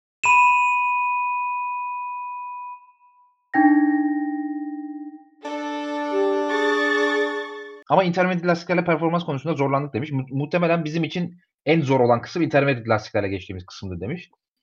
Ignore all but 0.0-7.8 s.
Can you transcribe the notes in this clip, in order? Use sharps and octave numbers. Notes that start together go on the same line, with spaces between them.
B5 D#7 E7
D4 D#4 G5 A#6
D4 A4
G4
G#4 C#6 A6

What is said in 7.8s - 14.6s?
Ama intermediate lastiklerle performans konusunda zorlandık demiş. Mu- muhtemelen bizim için en zor olan kısım intermediate lastiklerle geçtiğimiz kısımdı demiş.